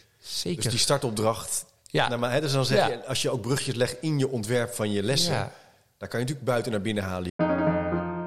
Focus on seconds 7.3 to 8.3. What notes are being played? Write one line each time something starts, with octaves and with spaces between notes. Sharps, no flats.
F2 D#4
C#4
D#4
F2
F3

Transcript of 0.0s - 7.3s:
Zeker. Dus die startopdracht ja. Nou, maar hè, dus dan zeg je, als je ook brugjes legt in je ontwerp van je lessen, daar kan je natuurlijk buiten naar binnen halen.